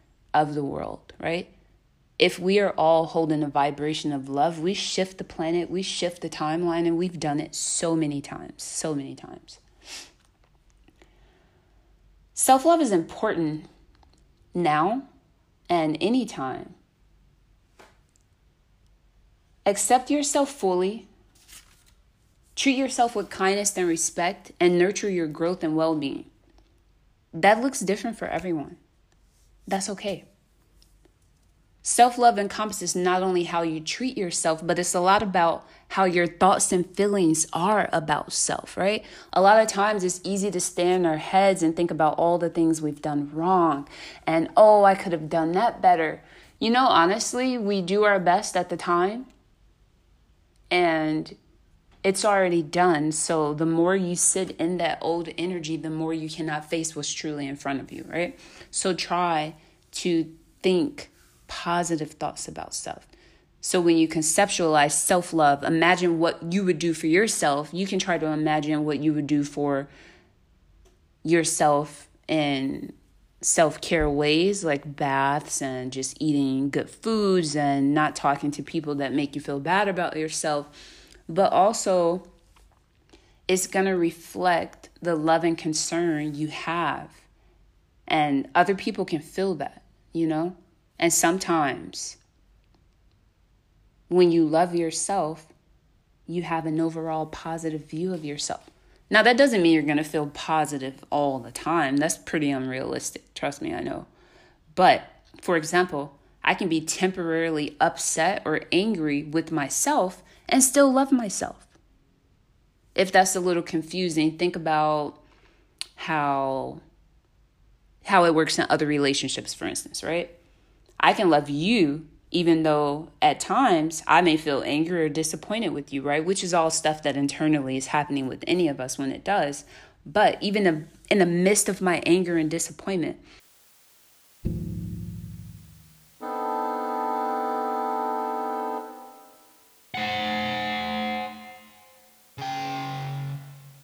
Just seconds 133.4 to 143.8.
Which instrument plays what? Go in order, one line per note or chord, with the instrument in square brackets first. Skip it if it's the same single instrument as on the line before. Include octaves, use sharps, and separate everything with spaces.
[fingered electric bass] A#1 D#2 G#2 F3
[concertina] B3 C4 D4 D#4 A4
[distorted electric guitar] C5 F#5
C#3 G5